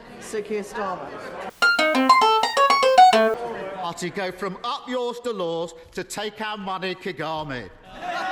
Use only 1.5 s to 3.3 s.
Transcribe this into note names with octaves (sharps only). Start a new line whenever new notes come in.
F6
D#4
C4
C6
A4
A#5
C#5
C#6
C5
F#5
A3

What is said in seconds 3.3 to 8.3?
Party go from up yours Delors to take our money, Kagame.